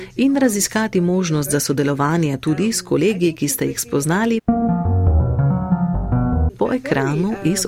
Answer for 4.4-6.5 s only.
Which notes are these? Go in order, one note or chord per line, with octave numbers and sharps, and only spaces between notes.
A#3
F3
F#2
D#2
B2
C#3
F#3
F3
G1
B2
D#2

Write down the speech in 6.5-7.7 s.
po ekranu iz